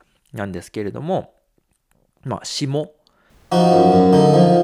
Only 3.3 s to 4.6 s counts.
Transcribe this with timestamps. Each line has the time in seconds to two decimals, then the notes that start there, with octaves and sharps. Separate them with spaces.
3.52 F3 D#4 F#4
3.72 F#2
3.92 F#2
4.13 D3 D#4
4.34 F3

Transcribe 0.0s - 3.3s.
なんですけれども、まあ、下